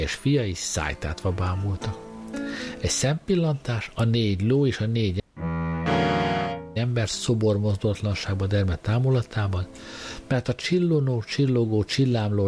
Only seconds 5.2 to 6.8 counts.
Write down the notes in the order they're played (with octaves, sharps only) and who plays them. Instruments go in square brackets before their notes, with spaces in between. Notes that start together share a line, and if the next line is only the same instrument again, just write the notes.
[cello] E2
[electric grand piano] A2 D3 F#3 [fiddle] C#4 A#4 [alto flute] F5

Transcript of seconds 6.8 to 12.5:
ember szobor mozdulatlanságba dermed támulatában, mert a csillonó, csillogó, csillámló